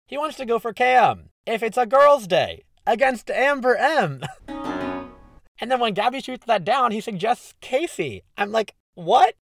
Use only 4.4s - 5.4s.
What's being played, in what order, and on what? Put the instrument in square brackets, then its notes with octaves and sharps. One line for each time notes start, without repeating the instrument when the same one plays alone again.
[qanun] C#4 D#4
[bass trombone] F#2 [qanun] C4 D4
[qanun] B3 C#4